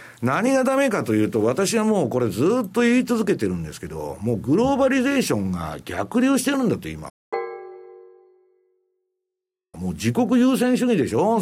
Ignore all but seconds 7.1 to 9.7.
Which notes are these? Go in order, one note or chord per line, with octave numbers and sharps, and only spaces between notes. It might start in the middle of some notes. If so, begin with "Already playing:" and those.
F#4 G#4 A#4 D5 G5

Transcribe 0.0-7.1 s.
何がダメかというと、私はもうこれずっと言い続けてるんですけど、もうグローバリゼーションが逆流してるんだと、今。